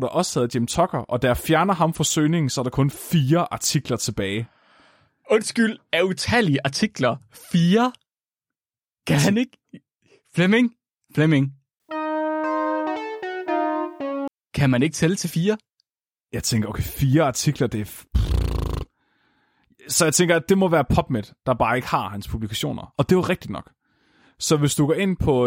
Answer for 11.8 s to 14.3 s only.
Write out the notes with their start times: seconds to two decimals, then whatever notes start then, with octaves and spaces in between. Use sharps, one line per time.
11.91 D#4 D#5
12.43 C5
12.87 F#4
12.96 A4
13.22 F#4
13.48 D#4 F4
14.00 C#4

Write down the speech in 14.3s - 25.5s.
Kan man ikke tælle til fire? Jeg tænker, okay, fire artikler, det er... Så jeg tænker, at det må være PubMed, der bare ikke har hans publikationer. Og det er jo rigtigt nok. Så hvis du går ind på